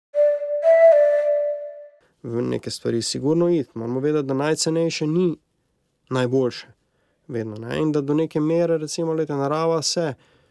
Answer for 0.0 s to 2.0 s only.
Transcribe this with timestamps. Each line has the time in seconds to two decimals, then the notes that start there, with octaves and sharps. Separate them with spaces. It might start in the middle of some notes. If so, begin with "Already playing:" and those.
0.15 D5
0.64 E5
0.88 E5
0.92 D5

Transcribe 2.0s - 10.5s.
v neke stvari sigurno iti. Moramo vedeti, da najcenejše ni najboljše. Vedno, ne? In da do neke mere, recimo, leta narava se